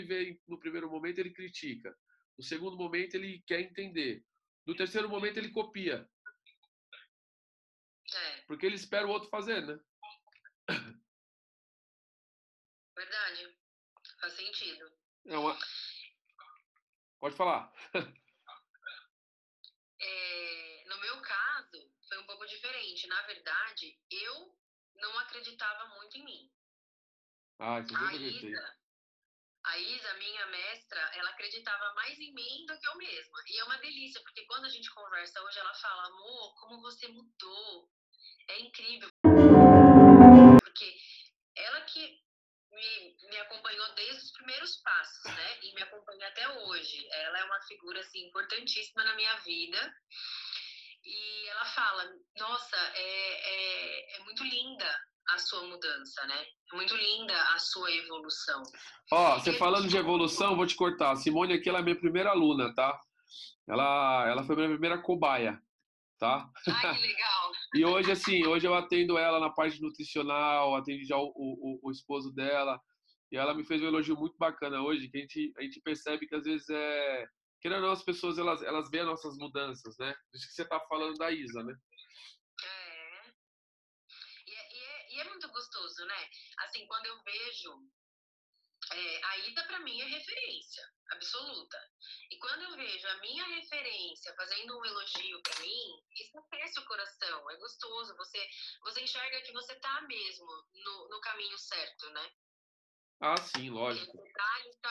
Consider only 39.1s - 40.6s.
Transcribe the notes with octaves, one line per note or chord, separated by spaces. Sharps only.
F2 D#4
D4
D3 G3 C4
C4
F2 C#4
C#4
D3 G3 C4
B3
E2 B3
C4
C3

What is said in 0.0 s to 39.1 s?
vê no primeiro momento ele critica. No segundo momento ele quer entender. No terceiro momento ele copia. É. Porque ele espera o outro fazer, né? Verdade. Faz sentido. É uma, Pode falar. é, no meu caso, foi um pouco diferente. Na verdade, eu não acreditava muito em mim. Ah, isso a Isa, a Isa, minha mestra, ela acreditava mais em mim do que eu mesma. E é uma delícia, porque quando a gente conversa hoje, ela fala, amor, como você mudou. É incrível,